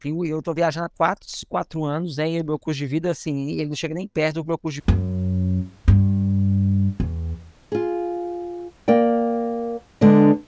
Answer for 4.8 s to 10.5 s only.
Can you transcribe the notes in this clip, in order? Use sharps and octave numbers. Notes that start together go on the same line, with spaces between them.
F#2
G2
E2
F4 G#4
A#3 A#4 D5 G5
D3 G#3 B3 D4